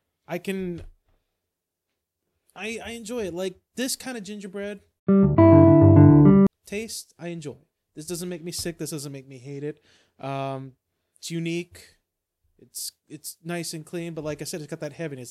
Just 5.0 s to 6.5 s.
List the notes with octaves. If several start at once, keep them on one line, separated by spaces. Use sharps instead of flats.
G3
D2
G2 E4
D3
D3
G2
D3
D2
G3